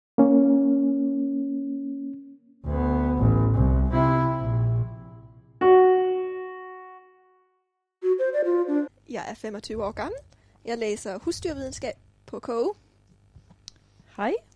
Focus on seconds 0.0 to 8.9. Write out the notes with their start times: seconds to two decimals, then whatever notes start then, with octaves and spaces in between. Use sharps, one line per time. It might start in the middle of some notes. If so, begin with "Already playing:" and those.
0.18 A#3 C#4
2.65 D2 B3
3.18 A1
3.55 C2
3.92 C3 E4
4.39 A#1
5.61 F#4
8.03 F#4
8.19 C5
8.33 D5
8.45 F4
8.68 D4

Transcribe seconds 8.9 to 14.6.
Jeg er 25 år gammel. Jeg læser husdyrvidenskab på KU. Hej,